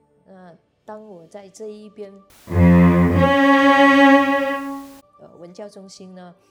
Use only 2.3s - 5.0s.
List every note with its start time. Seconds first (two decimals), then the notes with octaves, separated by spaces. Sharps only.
2.50 F2
3.16 C#4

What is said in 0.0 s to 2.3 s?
那当我在这一边